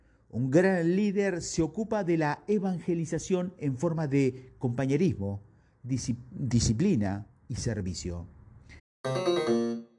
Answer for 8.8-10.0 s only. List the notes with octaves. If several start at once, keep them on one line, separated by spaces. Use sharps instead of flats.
C3
F#3
F3
D#3
A#2